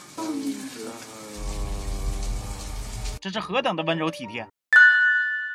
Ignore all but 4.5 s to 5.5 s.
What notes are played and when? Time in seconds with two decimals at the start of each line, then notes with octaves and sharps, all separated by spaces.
4.73 F#6 A6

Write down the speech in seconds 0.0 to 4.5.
放这儿了。这是何等的温柔体贴！